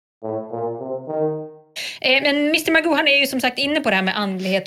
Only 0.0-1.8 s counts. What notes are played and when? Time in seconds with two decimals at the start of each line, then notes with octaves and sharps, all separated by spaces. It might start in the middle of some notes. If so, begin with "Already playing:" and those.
0.23 A2
0.51 A#2
0.79 C3
1.07 D#3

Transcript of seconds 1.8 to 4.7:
Eh, men Mr Magoo han är ju som sagt inne på det här med andlighet